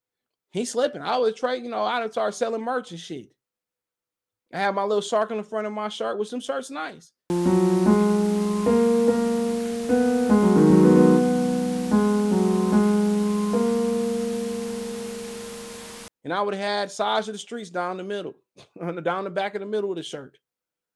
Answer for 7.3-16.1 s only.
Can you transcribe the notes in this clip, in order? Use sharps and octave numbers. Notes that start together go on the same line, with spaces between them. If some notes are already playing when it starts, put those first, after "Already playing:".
Already playing: F3
F#3
G#3
A#3
A#3
B3
G#3
F#3
D#3
F#3
B3
B3
G#3
F#3
G#3
A#3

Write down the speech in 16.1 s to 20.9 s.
And I would have had size of the streets down the middle, down the back of the middle of the shirt.